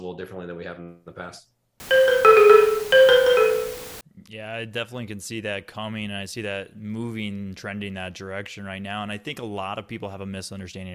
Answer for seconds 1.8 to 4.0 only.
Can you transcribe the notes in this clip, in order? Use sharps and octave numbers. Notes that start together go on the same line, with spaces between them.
C5
B4
A4
G#4
A4
C5
B4
B4
A4